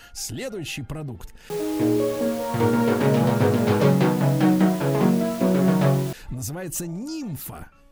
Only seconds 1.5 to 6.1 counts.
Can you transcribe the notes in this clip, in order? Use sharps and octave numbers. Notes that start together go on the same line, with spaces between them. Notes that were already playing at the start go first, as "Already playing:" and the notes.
Already playing: E3 G#4
D#4
A#2 D#4
C#5
A#3
A#4
A#2
G#2 A#4
A#2
A#4
G#2 B2
A#2 C#3 G#3
A#2
E3
A#2
G#2 B2 E3
A#2
G#3
G#2 B2
A#2 C#3 F#3
B2 D#3 B3
C#3 E3 D#4
D#3 F#3 D#4
D#3 F#3 E4
C#3 E3 E4
G#3
D#3 F#3 A#3
E4
B2 F#3
C#3
F#3
D#3
C#3 E3 F#3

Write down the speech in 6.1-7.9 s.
называется Нимфа.